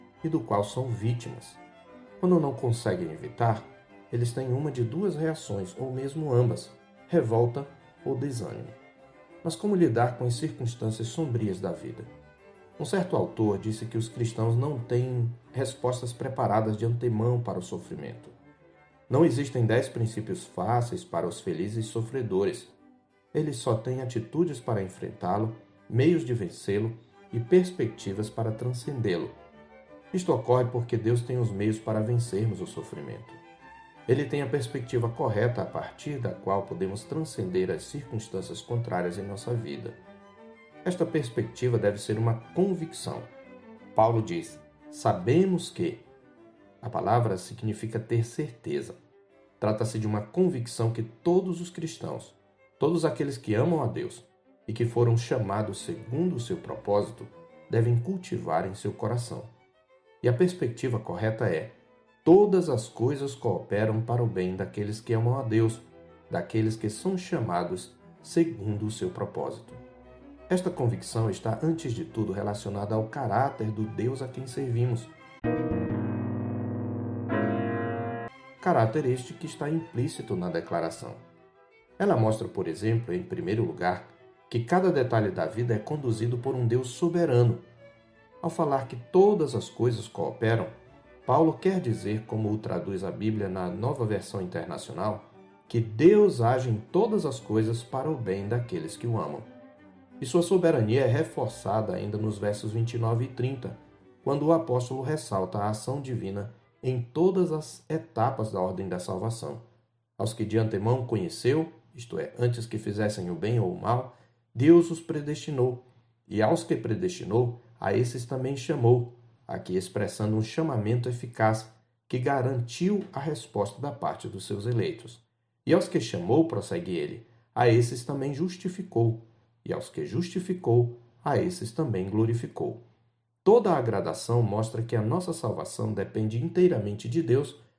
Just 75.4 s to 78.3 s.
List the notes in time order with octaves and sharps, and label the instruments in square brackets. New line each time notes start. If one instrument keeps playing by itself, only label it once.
[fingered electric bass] A#2 [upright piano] E3 A#3 D#4
[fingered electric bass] B2
F#2 A#2
G#2 B2
[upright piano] A#2 G#3 C#4 E4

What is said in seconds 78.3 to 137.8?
caráter este que está implícito na declaração. Ela mostra, por exemplo, em primeiro lugar, que cada detalhe da vida é conduzido por um Deus soberano. Ao falar que todas as coisas cooperam, Paulo quer dizer, como o traduz a Bíblia na nova versão internacional, que Deus age em todas as coisas para o bem daqueles que o amam. E sua soberania é reforçada ainda nos versos 29 e 30, quando o apóstolo ressalta a ação divina em todas as etapas da ordem da salvação. Aos que de antemão conheceu, isto é, antes que fizessem o bem ou o mal, Deus os predestinou, e aos que predestinou, a esses também chamou aqui expressando um chamamento eficaz que garantiu a resposta da parte dos seus eleitos. E aos que chamou, prossegue ele, a esses também justificou, e aos que justificou, a esses também glorificou. Toda a gradação mostra que a nossa salvação depende inteiramente de Deus,